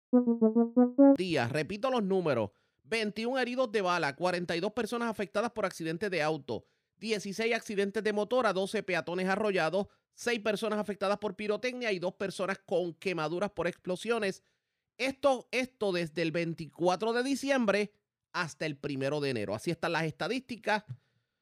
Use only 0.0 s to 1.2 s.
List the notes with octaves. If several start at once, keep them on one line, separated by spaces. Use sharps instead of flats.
B3
A#3
A3
A#3
B3
C#4